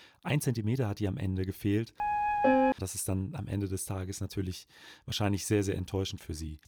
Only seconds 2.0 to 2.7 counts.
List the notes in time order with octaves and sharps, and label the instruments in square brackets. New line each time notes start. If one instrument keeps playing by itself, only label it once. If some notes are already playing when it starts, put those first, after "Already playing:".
Already playing: [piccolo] G#5
[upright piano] C4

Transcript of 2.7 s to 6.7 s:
Das ist dann am Ende des Tages natürlich wahrscheinlich sehr, sehr enttäuschend für sie.